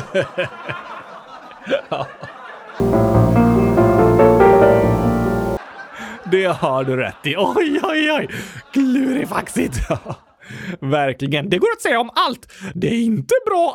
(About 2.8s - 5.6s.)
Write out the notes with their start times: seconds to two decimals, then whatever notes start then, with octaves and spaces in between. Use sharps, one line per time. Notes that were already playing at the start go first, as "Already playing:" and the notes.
Already playing: A#1 G3 A#3
2.93 A2
3.14 A#1
3.36 A#3
3.56 G3
3.77 A2 F4
3.98 A#1 F4 A4
4.19 A#3 A4 C#5
4.40 G3 G4 A#4
4.53 C#5
4.61 A2 A#4 D5
4.83 A#1
5.03 A#3
5.25 G3